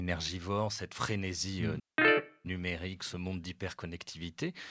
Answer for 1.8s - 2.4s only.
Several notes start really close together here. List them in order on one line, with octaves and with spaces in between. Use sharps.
D#4 F4 A4 D5